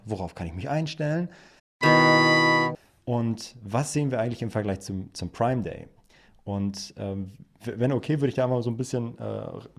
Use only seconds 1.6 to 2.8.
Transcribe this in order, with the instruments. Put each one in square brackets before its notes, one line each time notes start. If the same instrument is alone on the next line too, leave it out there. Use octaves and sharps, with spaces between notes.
[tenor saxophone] B2 [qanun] D#3 B3 [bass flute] E4 [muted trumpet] B5